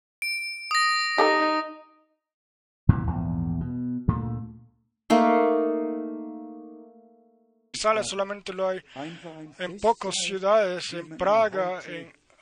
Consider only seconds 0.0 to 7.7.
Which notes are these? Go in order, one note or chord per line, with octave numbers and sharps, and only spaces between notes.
D7
D#6 A#6
D#4 G4 A4 A#5
E2 A#2 C#3 E3
A#1 E2 G#2
B2
D2 A#2 A3
A3 A#3 D#4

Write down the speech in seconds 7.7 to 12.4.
salas solamente lo hay en pocas ciudades, en Praga, en,